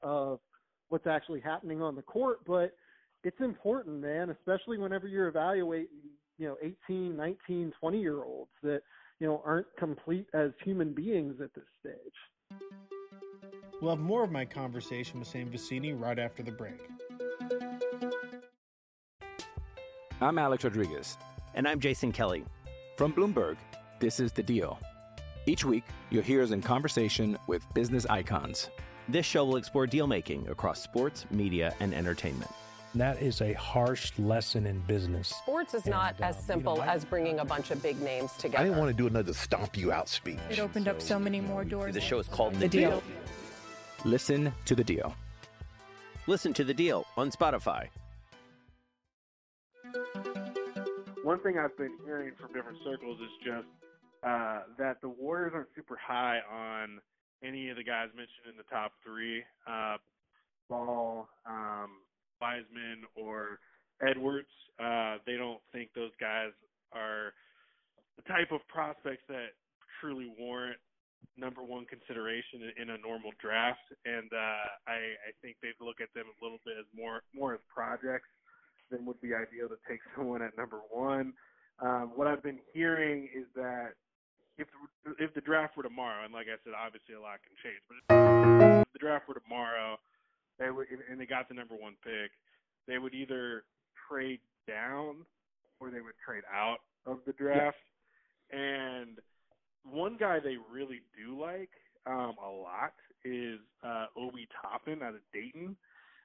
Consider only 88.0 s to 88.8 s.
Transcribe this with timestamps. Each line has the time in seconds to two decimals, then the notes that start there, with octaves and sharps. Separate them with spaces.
88.10 A#2 D#5
88.26 A#2
88.43 A#2
88.59 G#3 E5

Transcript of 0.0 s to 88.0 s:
of what's actually happening on the court, but it's important, man, especially whenever you're evaluating, you know, 18, 19, 20 year olds that, you know, aren't complete as human beings at this stage. We'll have more of my conversation with Sam Vecenie right after the break. I'm Alex Rodriguez. And I'm Jason Kelly. From Bloomberg, this is The Deal. Each week, you'll hear us in conversation with business icons. This show will explore deal making across sports, media, and entertainment. That is a harsh lesson in business. Sports is not And, uh, as you simple know, I- as bringing a bunch of big names together. I didn't want to do another stomp you out speech. It opened up so many more doors. The show is called The Deal. Listen to The Deal. Listen to the deal on Spotify. One thing I've been hearing from different circles is just uh, that the Warriors aren't super high on any of the guys mentioned in the top three, uh, Ball, Wiseman, or Edwards. Uh, they don't think those guys are the type of prospects that truly warrant number one consideration in, in a normal draft, and uh, I, I think they look at them a little bit as more more as projects than would be ideal to take someone at number one. Um, what I've been hearing is that if if the draft were tomorrow, and like I said, obviously a lot can change, but